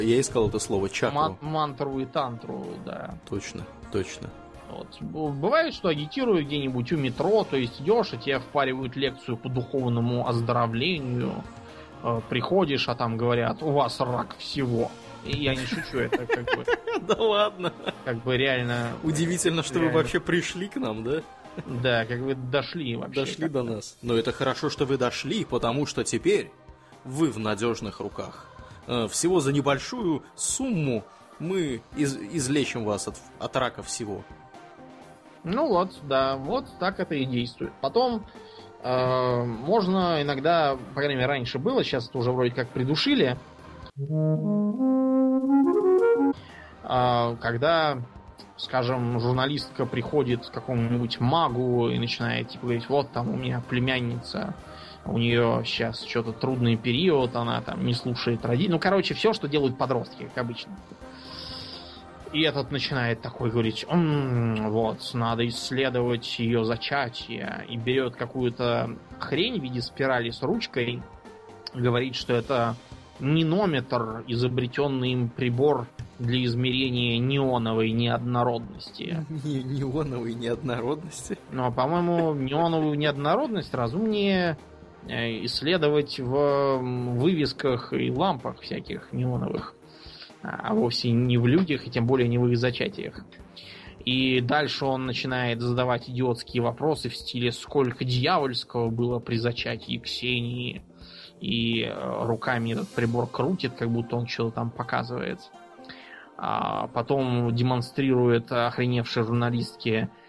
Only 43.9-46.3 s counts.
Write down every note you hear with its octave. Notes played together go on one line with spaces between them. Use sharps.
C#3
D#3
A#3
G#3
A#3
C4
C4
C#4
F4
G#4
F#4
A#4
C#4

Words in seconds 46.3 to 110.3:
когда, скажем, журналистка приходит к какому-нибудь магу и начинает типа говорить, вот там у меня племянница, у нее сейчас что-то трудный период, она там не слушает родителей. Ну, короче, все, что делают подростки, как обычно. И этот начинает такой говорить, М-м, вот, надо исследовать ее зачатие. И берет какую-то хрень в виде спирали с ручкой, говорит, что это ненометр, изобретенный им прибор для измерения неоновой неоднородности. Не, неоновой неоднородности? Ну, а, по-моему, неоновую неоднородность разумнее э, исследовать в вывесках и лампах всяких неоновых а вовсе не в людях, и тем более не в их зачатиях. И дальше он начинает задавать идиотские вопросы в стиле «Сколько дьявольского было при зачатии Ксении?» И э, руками этот прибор крутит, как будто он что-то там показывает. А потом демонстрирует охреневшей журналистке